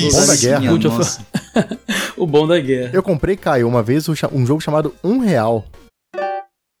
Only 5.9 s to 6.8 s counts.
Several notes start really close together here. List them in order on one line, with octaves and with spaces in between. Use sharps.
F#4 D5 G4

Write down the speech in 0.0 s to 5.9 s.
do Bom da Guerra? Good of War. o Bom da Guerra. Eu comprei, Caio, uma vez um jogo chamado Um Real.